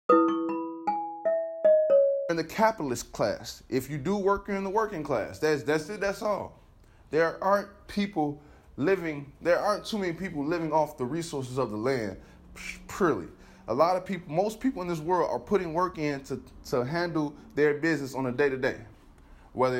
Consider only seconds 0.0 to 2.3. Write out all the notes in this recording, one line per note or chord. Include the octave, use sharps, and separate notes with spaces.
E4 B4 D#6
C#6
B5
G#5
E5
D#5
C#5